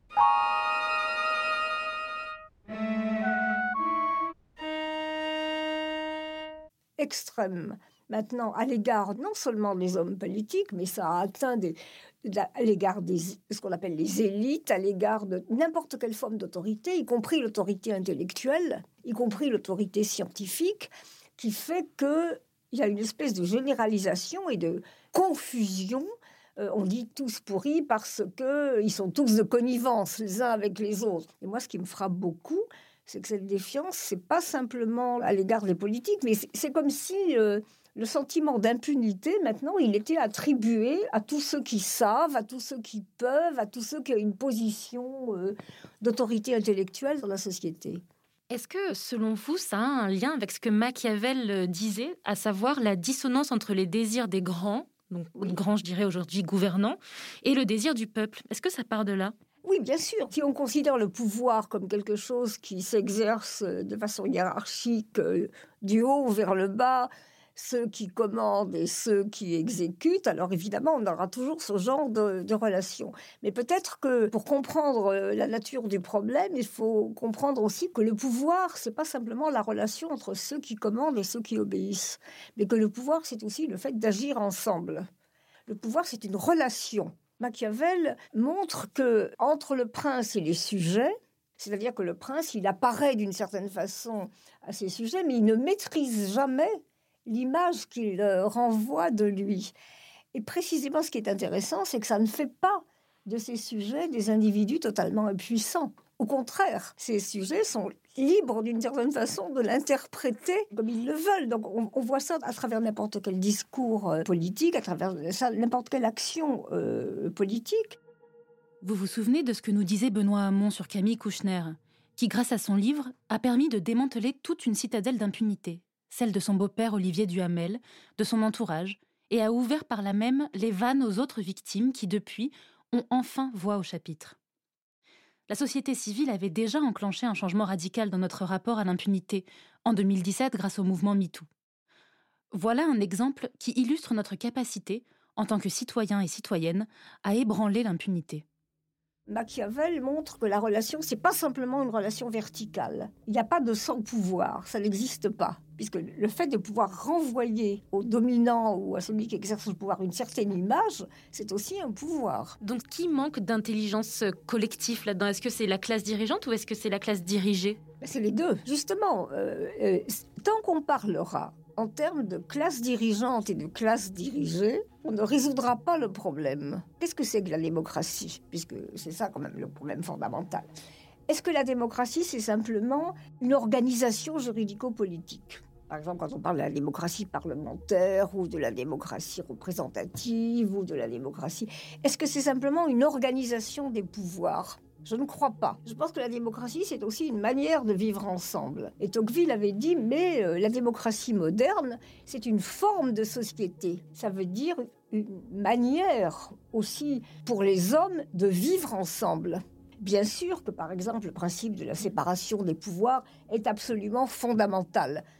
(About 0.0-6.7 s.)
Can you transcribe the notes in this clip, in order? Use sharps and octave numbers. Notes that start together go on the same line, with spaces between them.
D#5 G#5 A#5 C#6 D#6 F6
G#3 A3 E5
F#5
D#4 E4 C#6
D#4 A#5